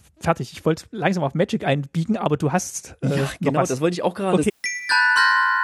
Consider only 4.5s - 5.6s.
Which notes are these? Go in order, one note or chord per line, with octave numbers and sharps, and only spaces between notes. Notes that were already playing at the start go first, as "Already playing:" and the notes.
B6 D7
A5 B5 F#6 G6 A6
C6 F6 G6 A#6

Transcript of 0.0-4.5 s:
fertig. Ich wollte langsam auf Magic einbiegen, aber du hast. Äh, ja, genau, das wollte ich auch gerade okay.